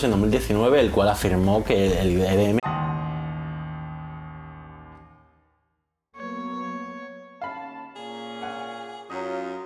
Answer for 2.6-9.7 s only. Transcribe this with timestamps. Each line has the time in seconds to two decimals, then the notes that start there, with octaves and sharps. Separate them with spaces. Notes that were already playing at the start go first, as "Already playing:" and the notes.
2.63 A1 D#2 F#5 A5 C6 D#6
6.15 F#3 A#3 B3 C#5
7.41 D#2 C#4 F5 A5 B5
7.96 A#2 C#4 G#4
8.42 F#5 G#5
9.10 F#2 F#3 F4 D#5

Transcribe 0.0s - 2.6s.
en 2019, el cual afirmó que el EDM